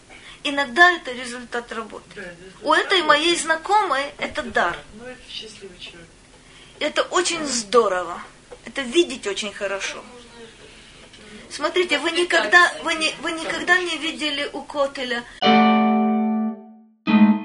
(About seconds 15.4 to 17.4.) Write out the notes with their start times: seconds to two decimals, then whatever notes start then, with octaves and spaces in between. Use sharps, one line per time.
15.42 A3 G4 A4 D5 F#5
17.07 G#3 A3 D#4